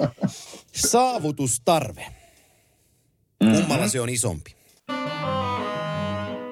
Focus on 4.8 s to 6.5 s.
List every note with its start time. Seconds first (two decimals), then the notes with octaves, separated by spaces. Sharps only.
4.89 C4 D4
5.06 D#3 D4
5.24 G2 C4
5.41 B3 D#4
5.58 G#3 B3
5.75 D#3
5.93 G2
6.10 D#4
6.27 B3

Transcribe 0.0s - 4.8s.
Saavutustarve. Kummalla se on isompi?